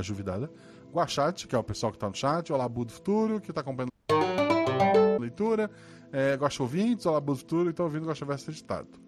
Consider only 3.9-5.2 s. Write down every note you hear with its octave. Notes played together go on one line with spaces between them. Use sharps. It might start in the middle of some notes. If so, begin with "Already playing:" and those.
D#3
F#3
D4
E4
C3
G3
A4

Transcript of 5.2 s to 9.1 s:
a leitura. É, Guaxa Ouvintes, Olá Budo Futuro, que tá ouvindo o Guaxa Verso editado.